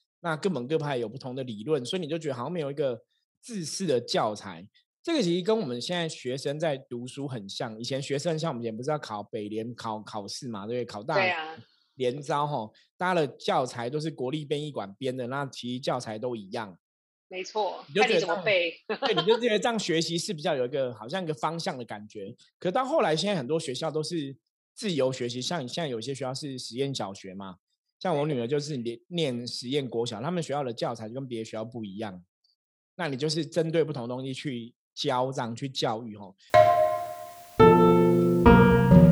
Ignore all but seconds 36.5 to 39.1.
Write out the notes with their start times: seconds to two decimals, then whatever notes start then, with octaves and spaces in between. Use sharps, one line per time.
36.54 D#5 F5 C6
37.60 B2 F3 A4
38.46 C3 F#3 A#3
38.91 D#2 B2 F3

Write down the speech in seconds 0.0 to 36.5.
那各门各派有不同的理论，所以你就觉得好像没有一个自式的教材。这个其实跟我们现在学生在读书很像。以前学生像我们以前不是要考北联考考试嘛，对不对？考大联招哈，大家的教材都是国立编译馆编的，那其实教材都一样。没错，看你怎么背。对，你就觉得这样学习是比较有一个好像一个方向的感觉。可到后来，现在很多学校都是自由学习，像现在有些学校是实验小学嘛，像我女儿就是念念实验国小，他们学校的教材就跟别的学校不一样。那你就是针对不同东西去教，这样去教育吼。